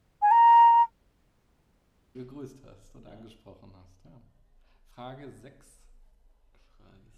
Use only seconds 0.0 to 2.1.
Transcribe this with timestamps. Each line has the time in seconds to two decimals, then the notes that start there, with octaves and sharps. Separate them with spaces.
0.22 G#5
0.31 A#5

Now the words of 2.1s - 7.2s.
gegrüßt hast und angesprochen hast. Ja. Frage 6. Frage